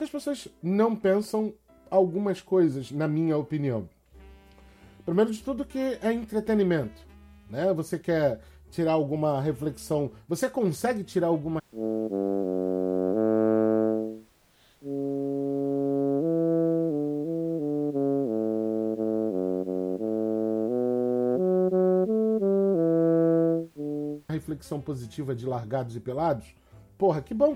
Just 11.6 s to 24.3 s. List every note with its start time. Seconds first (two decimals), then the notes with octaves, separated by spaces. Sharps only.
11.75 A2
12.10 G2
12.44 F#2
13.13 A2
14.84 C#3
16.22 E3
16.91 D3
17.25 E3
17.59 D3
17.93 C#3
18.28 A2
18.97 A2
19.31 F#2
19.66 F#2
19.99 A2
20.68 B2
21.37 F#3
21.71 F#3
22.06 A3
22.40 G3
22.75 E3
23.78 D3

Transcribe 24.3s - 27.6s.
reflexão positiva de largados e pelados? Porra, que bom,